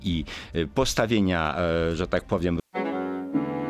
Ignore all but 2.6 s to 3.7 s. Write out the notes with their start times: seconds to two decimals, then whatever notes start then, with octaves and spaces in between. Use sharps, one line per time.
2.74 F#3 G#3 C#4 G#4 B4
2.83 E3
2.92 F#2 F#3
3.33 E2 D3 E3 A3 D4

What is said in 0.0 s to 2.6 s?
i y, postawienia, y, że tak powiem,